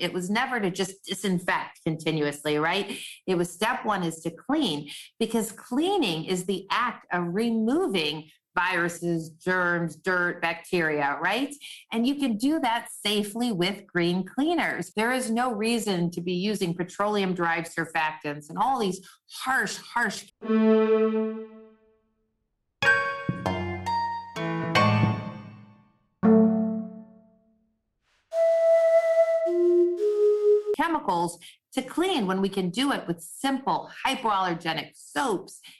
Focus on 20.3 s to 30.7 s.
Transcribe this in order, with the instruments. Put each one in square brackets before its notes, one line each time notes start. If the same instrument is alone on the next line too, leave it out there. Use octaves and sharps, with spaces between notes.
[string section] A3
[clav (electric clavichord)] A#4 G#5 [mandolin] C#5 G6
[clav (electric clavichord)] F#2 [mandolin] F4
[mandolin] A#5
[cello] E3 [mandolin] A3
[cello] A2 G#3 [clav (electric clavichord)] C5 D#5 F#5 [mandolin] D5 A5 C#6
[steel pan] F#3 A3
[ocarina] E5
F4
G#4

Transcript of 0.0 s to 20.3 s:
It was never to just disinfect continuously, right? It was step one is to clean because cleaning is the act of removing viruses, germs, dirt, bacteria, right? And you can do that safely with green cleaners. There is no reason to be using petroleum derived surfactants and all these harsh, harsh